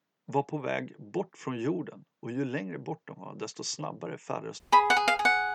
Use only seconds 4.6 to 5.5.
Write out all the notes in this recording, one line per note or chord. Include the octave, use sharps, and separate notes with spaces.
G#4 B5
F#5
G#4
F5
G#4
F#5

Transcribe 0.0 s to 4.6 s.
var på väg bort från jorden och ju längre bort de var desto snabbare färdades